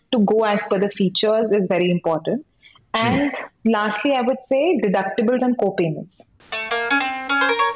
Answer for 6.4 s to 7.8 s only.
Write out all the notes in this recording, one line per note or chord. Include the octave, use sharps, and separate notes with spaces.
A3
A#3
C#4
C4
C#4
C5
A#4
C#5